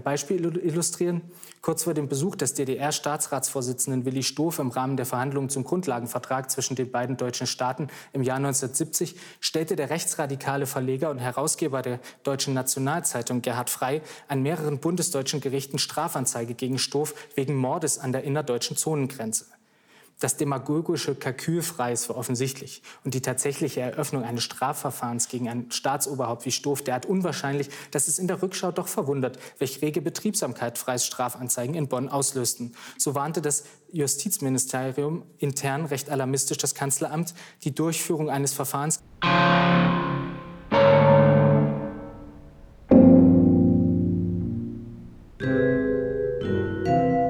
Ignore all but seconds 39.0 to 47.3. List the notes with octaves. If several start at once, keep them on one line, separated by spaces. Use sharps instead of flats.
C#3 F3
G#2 D3 A3 A#4 C#5 A#5
A#1 G2 A#2 C4
G#1 C3 G4 G#4 B4
D#1 G2 E4 F#4 A#4
E2 C3 B4 F5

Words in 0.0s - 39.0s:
Beispiel illustrieren. Kurz vor dem Besuch des DDR-Staatsratsvorsitzenden Willi Stoff im Rahmen der Verhandlungen zum Grundlagenvertrag zwischen den beiden deutschen Staaten im Jahr 1970 stellte der rechtsradikale Verleger und Herausgeber der Deutschen Nationalzeitung Gerhard Frey an mehreren bundesdeutschen Gerichten Strafanzeige gegen Stoff wegen Mordes an der innerdeutschen Zonengrenze. Das demagogische Kalkül Freis war offensichtlich und die tatsächliche Eröffnung eines Strafverfahrens gegen ein Staatsoberhaupt wie Stoff derart unwahrscheinlich, dass es in der Rückschau doch verwundert, welche rege Betriebsamkeit Freis Strafanzeigen in Bonn auslösten. So warnte das Justizministerium intern recht alarmistisch das Kanzleramt, die Durchführung eines Verfahrens